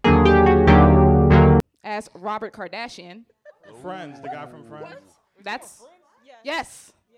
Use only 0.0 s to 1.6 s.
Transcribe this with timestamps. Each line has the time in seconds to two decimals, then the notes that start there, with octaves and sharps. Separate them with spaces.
0.04 D#2 D3 F#3 A#3 G#4
0.25 G4
0.46 F#4
0.67 D#2 D3 F#3 A#3 G4
1.30 D#2 D3 F#3 A#3